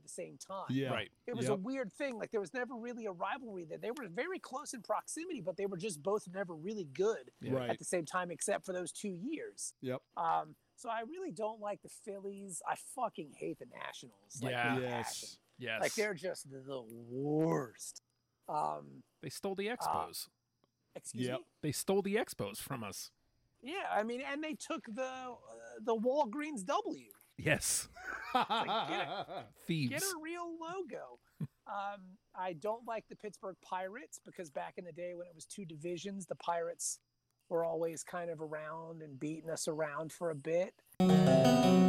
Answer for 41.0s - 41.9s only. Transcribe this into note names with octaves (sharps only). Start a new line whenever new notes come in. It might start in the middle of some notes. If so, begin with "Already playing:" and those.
Already playing: F#3
D#3
C3
B3
F#3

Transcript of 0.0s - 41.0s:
the same time. Yeah. Right. It was a weird thing. Like there was never really a rivalry there. They were very close in proximity, but they were just both never really good Yeah. Right. at the same time, except for those two years. Yep. Um, so I really don't like the Phillies. I fucking hate the Nationals. Like, Yeah. Yes. passion. Yes. Like they're just the worst. Um, they stole the expos. excuse Yep. me. they stole the expos from us. Yeah, I mean, and they took the uh, the Walgreens W. Yes. Get Thieves. a real logo. um, I don't like the Pittsburgh Pirates because back in the day when it was two divisions, the Pirates were always kind of around and beating us around for a bit.